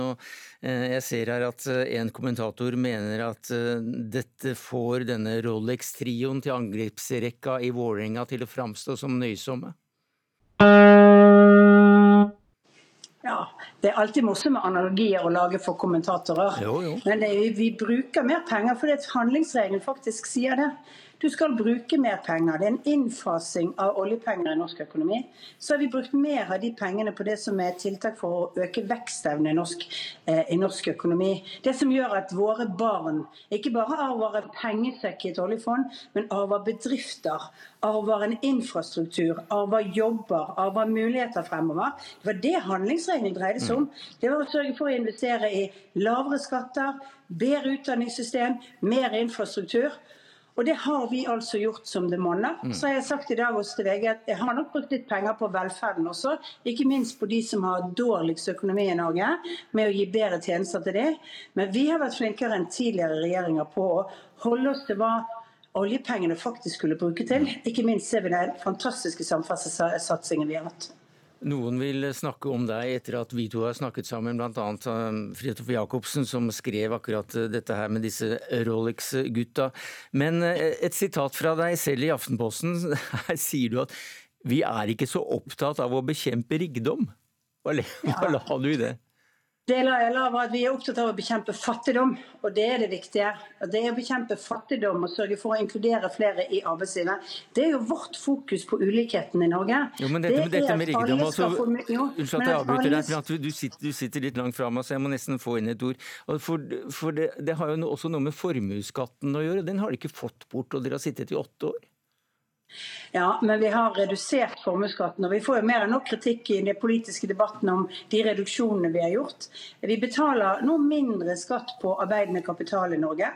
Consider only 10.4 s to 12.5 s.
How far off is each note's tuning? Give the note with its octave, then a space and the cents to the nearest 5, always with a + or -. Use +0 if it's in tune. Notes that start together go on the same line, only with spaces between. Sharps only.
G#3 -30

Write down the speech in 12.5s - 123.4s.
Ja, Det er alltid morsomt med analogier å lage for kommentatorer. Jo, jo. Men det, vi bruker mer penger fordi handlingsregelen faktisk sier det. Du skal bruke mer penger. Det er en innfasing av oljepenger i norsk økonomi. Så har vi brukt mer av de pengene på det som er tiltak for å øke vekstevnen i norsk, eh, i norsk økonomi. Det som gjør at våre barn ikke bare arver en pengesekk i et oljefond, men arver bedrifter, arver en infrastruktur, arver jobber, arver muligheter fremover. Det var det handlingsregelen dreide seg om. Det var å sørge for å investere i lavere skatter, bedre utdanningssystem, mer infrastruktur. Og det har vi altså gjort som det monner. Mm. Så har jeg sagt i dag også til VG at jeg har nok brukt litt penger på velferden også. Ikke minst på de som har dårligst økonomi i Norge, med å gi bedre tjenester til dem. Men vi har vært flinkere enn tidligere regjeringer på å holde oss til hva oljepengene faktisk skulle bruke til. Ikke minst ser vi den fantastiske samferdselssatsingen vi har hatt. Noen vil snakke om deg etter at vi to har snakket sammen, bl.a. Um, Fridtjof Jacobsen, som skrev akkurat uh, dette her med disse Rolex-gutta. Men uh, et sitat fra deg selv i Aftenposten, her sier du at vi er ikke så opptatt av å bekjempe rikdom. Hva la du i det? Det er at Vi er opptatt av å bekjempe fattigdom, og det er det viktige. Det er å bekjempe fattigdom og sørge for å inkludere flere i arbeidslivet. Det er jo vårt fokus på ulikheten i Norge. Jo, men dette, det dette med rikdom også, Unnskyld at jeg avbryter deg, men du sitter, du sitter, litt langt fra meg, så jeg må nesten få inn et ord. For, for det, det, har jo også noe med formuesskatten å gjøre. Den har de ikke fått bort, og dere har sittet i åtte år. Ja, men vi har redusert formuesskatten. Og vi får jo mer enn nok kritikk i den politiske debatten om de reduksjonene vi har gjort. Vi betaler nå mindre skatt på arbeidende kapital i Norge.